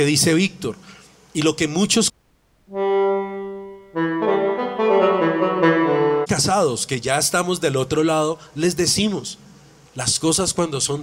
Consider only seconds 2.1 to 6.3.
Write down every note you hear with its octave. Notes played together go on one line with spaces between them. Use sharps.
G3
E3
A3
G3
B3
A3
G3
F#3
E3
F#3
E3
D3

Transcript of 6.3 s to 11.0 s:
casados que ya estamos del otro lado les decimos, las cosas cuando son